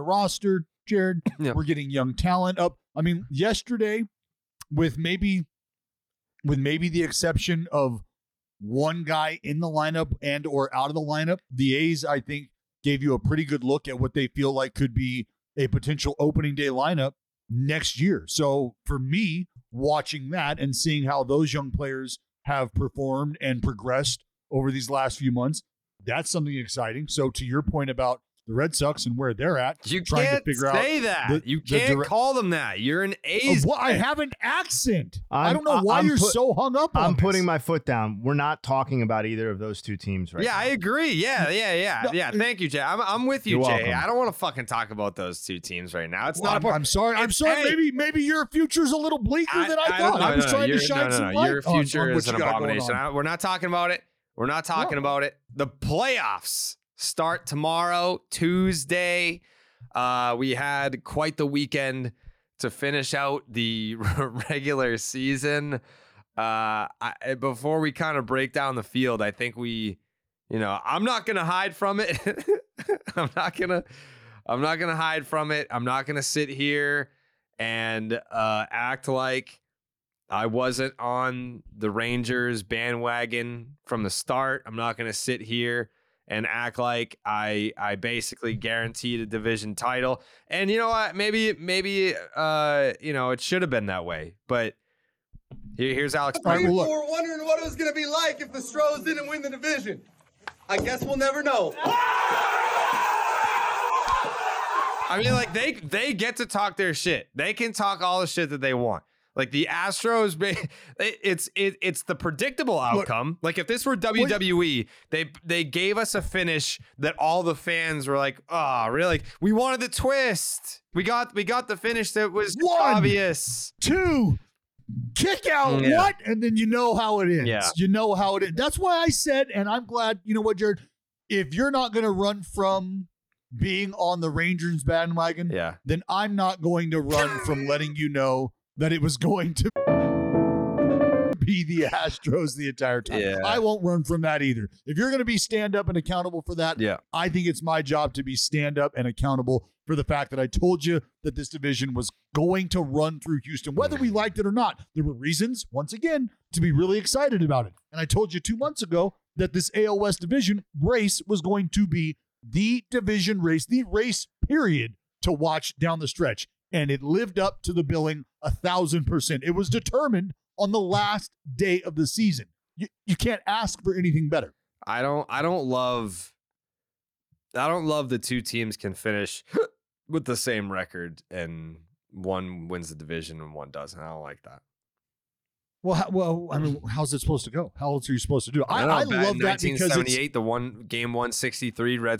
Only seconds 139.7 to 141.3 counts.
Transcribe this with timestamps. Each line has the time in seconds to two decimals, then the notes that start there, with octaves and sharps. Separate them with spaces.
139.76 C#5
139.87 F1 E2 C#3 E3 A3 D5
140.32 F1 E2 C#3 E3 A3
140.78 G#1 F#2 D3 D5
140.89 C#5
141.01 D5
141.13 C5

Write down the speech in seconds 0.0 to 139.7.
roster, Jared. We're getting young talent up. I mean, yesterday, with maybe, with maybe the exception of one guy in the lineup and or out of the lineup, the A's I think gave you a pretty good look at what they feel like could be a potential opening day lineup next year. So for me, watching that and seeing how those young players have performed and progressed over these last few months, That's something exciting. So to your point about the Red Sox and where they're at, You trying can't to figure say out that. the- you can't dire- call them that. You're an Oh, A's. what? I have an accent. I I'm- don't know why I'm you're put- so hung up on I'm this. putting my foot down. We're not talking about either of those two teams right now. yeah, now. I agree. Yeah, yeah, yeah, No, yeah. Thank you, Jay. I'm, I'm with you, Jay. welcome. I don't want to fucking talk about those two teams right now. It's Well, not. I'm, I'm sorry. I'm sorry. hey. maybe maybe your future's a little bleaker than I, don't thought. know. I was No, trying your- to shine no, no, some no. light Your future on what is you an got going abomination. we're not talking about it. We're not talking about it. The playoffs start tomorrow, Tuesday. Uh, we had quite the weekend to finish out the regular season. Uh, I, before we kind of break down the field, I think we, you know, I'm not gonna hide from it. I'm not gonna, I'm not gonna hide from it. I'm not gonna sit here and uh, act like I wasn't on the Rangers bandwagon from the start. I'm not gonna sit here and act like I I basically guaranteed a division title. And you know what? Maybe maybe uh you know it should have been that way. But here, here's Alex. All right, well, were wondering what it was going to be like if the Stros didn't win the division. I guess we'll never know. I mean, like they they get to talk their shit. They can talk all the shit that they want. Like the Astros, it's it, it's the predictable outcome. like if this were WWE, they they gave us a finish that all the fans were like, "Oh, really? Like, we wanted the twist. We got we got the finish that was One. obvious." two, kick out Yeah. what, and then you know how it ends. Yeah. You know how it is. That's why I said, and I'm glad. You know what, Jared? If you're not going to run from being on the Rangers bandwagon, Yeah. then I'm not going to run from letting you know that it was going to